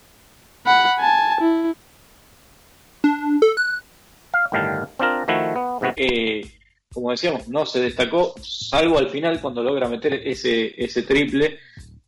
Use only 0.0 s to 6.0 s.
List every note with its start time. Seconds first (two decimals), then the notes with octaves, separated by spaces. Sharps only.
0.66 F#5 B5
1.00 G#5 A5
1.41 E4
3.04 D4
3.42 A4
3.57 F#6
4.34 F5
4.52 G1 A2 D#3 G3 F5 A5
4.99 C4 D4 F4 A#4
5.28 D#3 F3 A3 E4 F#4
5.56 B3
5.81 G#2 C3 B3 F#4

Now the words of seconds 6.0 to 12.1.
eh, como decíamos no se destacó salvo al final cuando logra meter ese ese triple